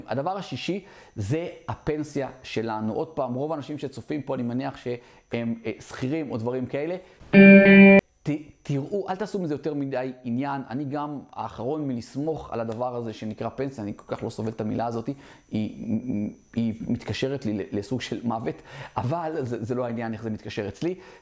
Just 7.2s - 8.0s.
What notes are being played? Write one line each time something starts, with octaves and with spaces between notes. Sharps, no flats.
G3
G3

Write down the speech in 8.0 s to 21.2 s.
ת, תראו, אל תעשו מזה יותר מדי עניין. אני גם האחרון מלסמוך על הדבר הזה שנקרא פנסיה, אני כל כך לא סובל את המילה הזאת, היא, היא מתקשרת לי לסוג של מוות, אבל זה, זה לא העניין איך זה מתקשר אצלי.